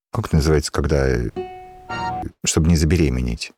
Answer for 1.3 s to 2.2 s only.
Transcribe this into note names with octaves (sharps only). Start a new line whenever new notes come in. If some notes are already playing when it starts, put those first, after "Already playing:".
F#4
B1 E2 A#2 F#5 A#5 F6